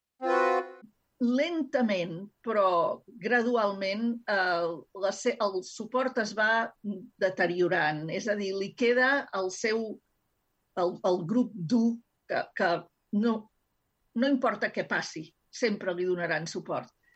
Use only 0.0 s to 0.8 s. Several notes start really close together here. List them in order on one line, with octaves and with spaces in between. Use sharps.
C4 F4 B4 F#4